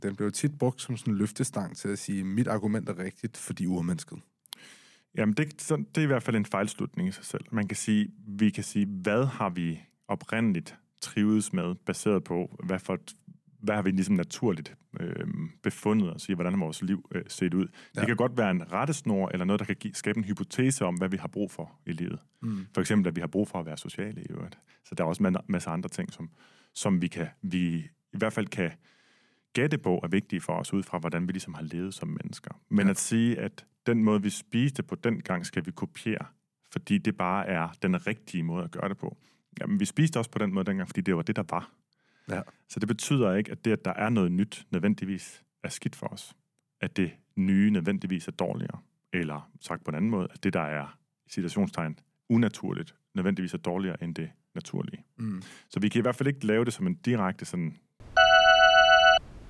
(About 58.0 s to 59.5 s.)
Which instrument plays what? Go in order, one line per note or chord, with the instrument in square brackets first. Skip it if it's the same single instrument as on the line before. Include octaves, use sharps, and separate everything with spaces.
[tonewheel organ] E5 F#5 F#6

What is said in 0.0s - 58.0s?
Den bliver jo tit brugt som sådan en løftestang til at sige, mit argument er rigtigt, fordi urmennesket. Jamen, det, det er i hvert fald en fejlslutning i sig selv. Man kan sige, vi kan sige, hvad har vi oprindeligt trives med, baseret på, hvad for hvad har vi ligesom naturligt øh, befundet os i, hvordan har vores liv øh, set ud. Ja. Det kan godt være en rettesnor, eller noget, der kan give, skabe en hypotese om, hvad vi har brug for i livet. Mm. For eksempel, at vi har brug for at være sociale i øvrigt. Så der er også en masse andre ting, som, som vi, kan, vi i hvert fald kan gætte på, er vigtige for os, ud fra hvordan vi ligesom har levet som mennesker. Men ja. at sige, at den måde, vi spiste på den gang, skal vi kopiere, fordi det bare er den rigtige måde at gøre det på. Jamen, vi spiste også på den måde dengang, fordi det var det, der var. Ja. Så det betyder ikke, at det, at der er noget nyt, nødvendigvis er skidt for os. At det nye nødvendigvis er dårligere. Eller sagt på en anden måde, at det, der er situationstegn unaturligt, nødvendigvis er dårligere end det naturlige. Mm. Så vi kan i hvert fald ikke lave det som en direkte sådan